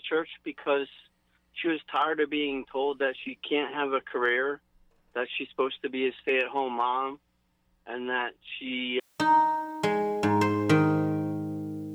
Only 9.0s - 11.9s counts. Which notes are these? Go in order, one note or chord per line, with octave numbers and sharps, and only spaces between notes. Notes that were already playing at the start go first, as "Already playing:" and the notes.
D#4
G#3
G#2
C5
D#3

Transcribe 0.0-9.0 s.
church because she was tired of being told that she can't have a career, that she's supposed to be a stay-at-home mom, and that she